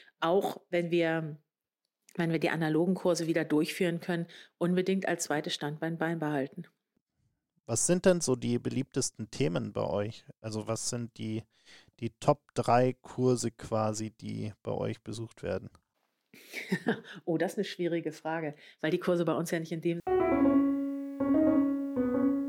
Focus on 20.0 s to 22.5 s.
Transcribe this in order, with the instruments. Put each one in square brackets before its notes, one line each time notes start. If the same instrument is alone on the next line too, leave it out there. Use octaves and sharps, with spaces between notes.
[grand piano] F#4
E4
C#4
C#4
C#4
D#4
C#4
B3
C#4